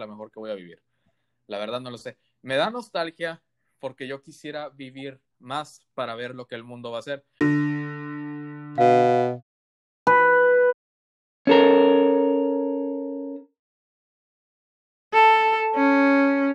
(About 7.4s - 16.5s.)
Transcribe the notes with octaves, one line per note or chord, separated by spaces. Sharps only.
D3 A#6
B2 F5
B4
C#4 A4 A#4
A4
C#4